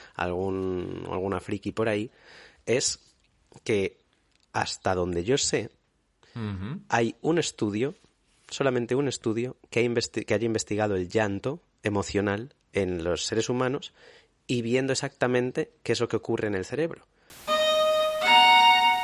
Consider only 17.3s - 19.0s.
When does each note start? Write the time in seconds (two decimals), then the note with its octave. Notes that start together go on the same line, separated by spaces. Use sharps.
17.48 D#5
18.21 F#5 A#5